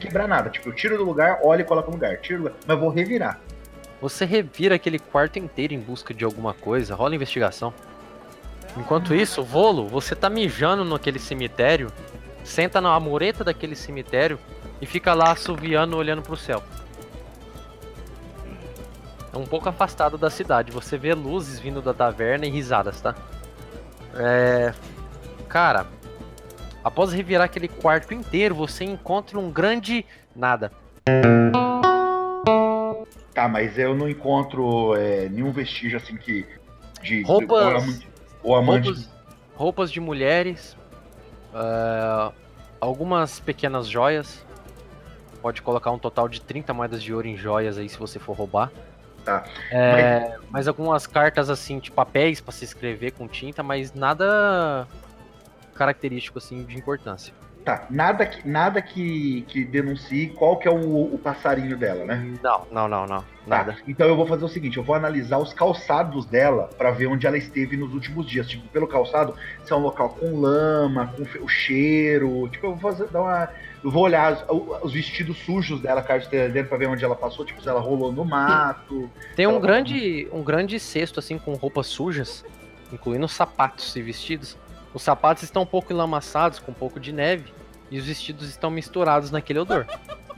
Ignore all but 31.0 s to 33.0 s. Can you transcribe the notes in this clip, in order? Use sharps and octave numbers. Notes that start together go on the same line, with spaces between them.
C3
A#2
B3
F#4
A3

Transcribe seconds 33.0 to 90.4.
Tá, mas eu não encontro é, nenhum vestígio assim que. De, Roupas- Ou amante. Ou amante roupas, roupas de mulheres, é, algumas pequenas joias. Pode colocar um total de 30 moedas de ouro em joias aí se você for roubar. Tá. É, mas algumas cartas assim, de papéis pra se escrever com tinta, mas nada característico assim de importância. Tá, nada que, nada que, que denuncie qual que é o, o passarinho dela, né? Não, não, não, não. Tá, Nada. então eu vou fazer o seguinte, eu vou analisar os calçados dela pra ver onde ela esteve nos últimos dias. Tipo, pelo calçado, se é um local com lama, com o cheiro. Tipo, eu vou fazer, dar uma. Eu vou olhar os, os vestidos sujos dela, caso esteja dentro, pra ver onde ela passou, tipo, se ela rolou no mato. Tem um grande, um grande cesto assim com roupas sujas, incluindo sapatos e vestidos. Os sapatos estão um pouco enlamaçados, com um pouco de neve, e os vestidos estão misturados naquele odor.